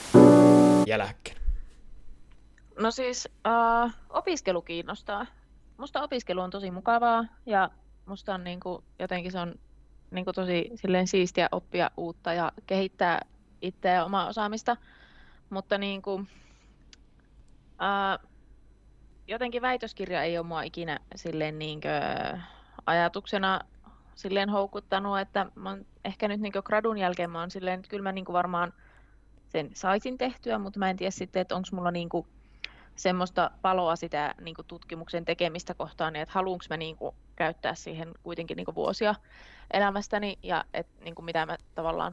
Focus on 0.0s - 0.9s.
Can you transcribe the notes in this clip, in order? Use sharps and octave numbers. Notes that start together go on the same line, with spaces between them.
B2 F#3 B3 D4 G#4